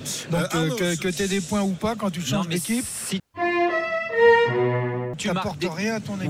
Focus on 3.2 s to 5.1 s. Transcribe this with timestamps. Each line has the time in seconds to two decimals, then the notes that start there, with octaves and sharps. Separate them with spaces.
3.36 F4
3.71 E5
4.14 A#4
4.49 B2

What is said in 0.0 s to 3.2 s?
Donc euh, euh, que, tu aies des points ou pas, quand tu changes d'équipe, si